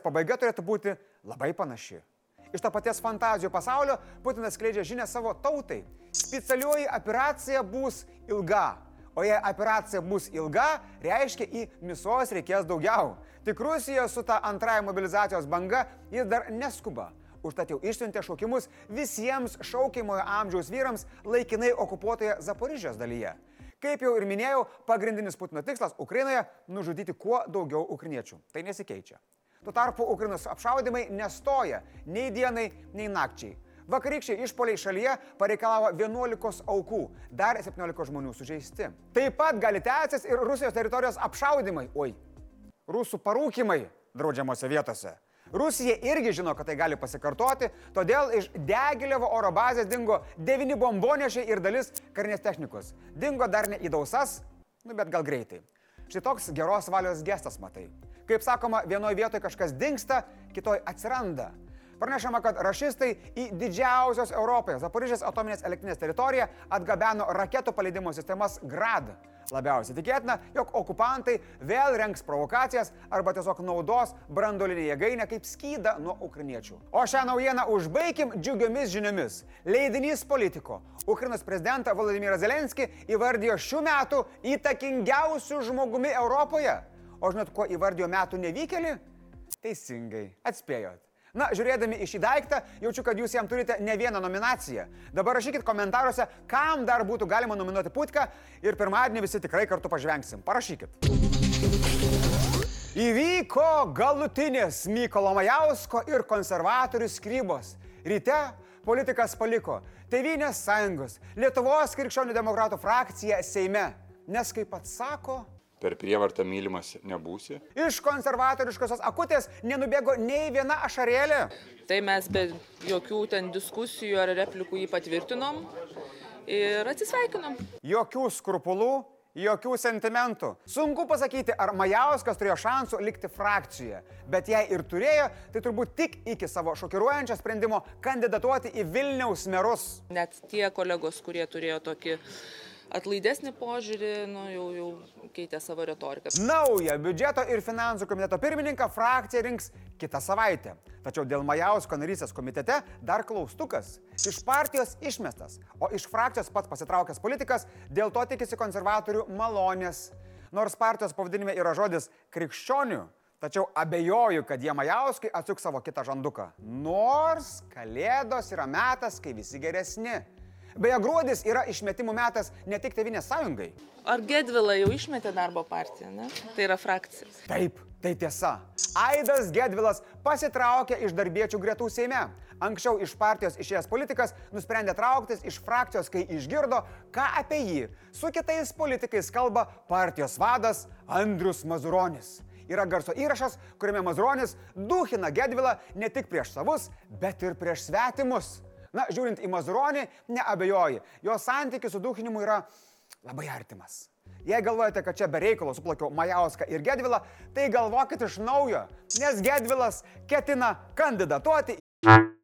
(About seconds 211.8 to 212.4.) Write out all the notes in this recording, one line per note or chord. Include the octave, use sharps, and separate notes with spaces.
A2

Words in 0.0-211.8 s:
pabaiga turėtų būti labai panaši. Iš to paties fantazijų pasaulio Putinas skleidžia žinę savo tautai. Specialioji operacija bus ilga. O jei operacija bus ilga, reiškia į misos reikės daugiau. Tik Rusija su ta antrąja mobilizacijos banga jis dar neskuba. Užtat jau išsiuntė šaukimus visiems šaukimojo amžiaus vyrams laikinai okupuotoje Zaporižės dalyje. Kaip jau ir minėjau, pagrindinis Putino tikslas Ukrainoje- nužudyti kuo daugiau ukriniečių. Tai nesikeičia. Tuo tarpu Ukrainos apšaudimai nestoja nei dienai, nei nakčiai. Vakarykščiai išpoliai šalyje pareikalavo 11 aukų, dar 17 žmonių sužeisti. Taip pat gali tęstis ir Rusijos teritorijos apšaudimai, oi, rusų parūkimai draudžiamose vietose. Rusija irgi žino, kad tai gali pasikartoti, todėl iš Degilėvo oro bazės dingo 9 bombonešiai ir dalis karinės technikos. Dingo dar ne į dausas, nu bet gal greitai. Štai toks geros valios gestas matai. Kaip sakoma, vienoje vietoje kažkas dinksta, kitoje atsiranda. Pranešama, kad rašistai į didžiausios Europoje Zaporižės atominės elektrinės teritoriją atgabeno raketų paleidimo sistemas GRAD. Labiausiai tikėtina, jog okupantai vėl renks provokacijas arba tiesiog naudos brandolinį jėgainę kaip skydą nuo ukriniečių. O šią naujieną užbaigim džiugiomis žiniomis. Leidinys politiko. Ukrainos prezidentą Vladimirą Zelenskį įvardijo šių metų įtakingiausių žmogumi Europoje. O žinot, kuo įvardijo metų nevykėlį? Teisingai, atspėjot. Na, žiūrėdami į šį daiktą, jaučiu, kad jūs jam turite ne vieną nominaciją. Dabar rašykit komentaruose, kam dar būtų galima nominuoti Putką ir pirmadienį visi tikrai kartu pažvengsim. Parašykit. Įvyko galutinės Mykolo Majausko ir konservatorių skrybos. Ryte politikas paliko Tevinės sąjungos, Lietuvos krikščionių demokratų frakciją Seime. Nes kaip pats sako, per prievartą mylimas nebūsi. Iš konservatoriškosios akutės nenubėgo nei viena ašarėlė. Tai mes be jokių ten diskusijų ar replikų jį patvirtinom ir atsisveikinom. Jokių skrupulų, jokių sentimentų. Sunku pasakyti, ar Majauskas turėjo šansų likti frakcijoje, bet jei ir turėjo, tai turbūt tik iki savo šokiruojančio sprendimo kandidatuoti į Vilniaus merus. Net tie kolegos, kurie turėjo tokį atlaidesnį požiūrį, nu, jau, jau keitė savo retoriką. Naują biudžeto ir finansų komiteto pirmininką frakcija rinks kitą savaitę. Tačiau dėl Majausko narysės komitete dar klaustukas. Iš partijos išmestas, o iš frakcijos pats pasitraukęs politikas dėl to tikisi konservatorių malonės. Nors partijos pavadinime yra žodis krikščionių, Tačiau abejoju, kad jie Majauskai atsuks savo kitą žanduką. Nors Kalėdos yra metas, kai visi geresni. Beje, gruodis yra išmetimų metas ne tik Tevinės sąjungai. Ar Gedvila jau išmetė darbo partiją, ne? Tai yra frakcija. Taip, Tai tiesa. Aidas Gedvilas pasitraukė iš darbiečių gretų Seime. Anksčiau iš partijos išėjęs politikas nusprendė trauktis iš frakcijos, kai išgirdo, ką apie jį su kitais politikais kalba partijos vadas Andrius Mazuronis. Yra garso įrašas, kuriame Mazuronis duhina Gedvilą ne tik prieš savus, bet ir prieš svetimus. Na, žiūrint į Mazuronį, neabejoji, jo santykis su duhinimu yra labai artimas. Jei galvojate, kad čia be reikalo suplakiau Majauską ir Gedvilą, tai galvokit iš naujo, nes Gedvilas ketina kandidatuoti